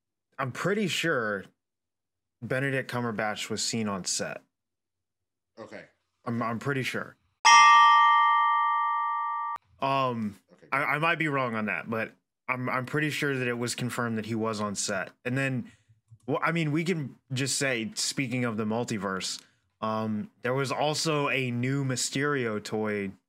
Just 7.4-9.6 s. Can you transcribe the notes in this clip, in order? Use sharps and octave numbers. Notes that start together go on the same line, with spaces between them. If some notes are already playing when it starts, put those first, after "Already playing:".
A5 A#5 D6 A#6 C7 G7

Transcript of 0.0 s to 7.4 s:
I'm pretty sure Benedict Cumberbatch was seen on set. okay I'm I'm pretty sure.